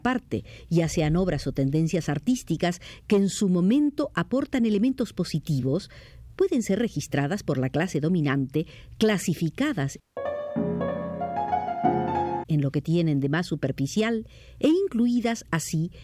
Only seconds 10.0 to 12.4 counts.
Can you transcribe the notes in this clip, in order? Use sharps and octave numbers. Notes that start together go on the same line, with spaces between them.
C#5
D5
F2 C#3 G#3
C#5
D5
F5
G#5
G#5
F#5
F5
F2 C#3 F3 F#5
A5
G#5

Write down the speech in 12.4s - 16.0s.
en lo que tienen de más superficial e incluidas así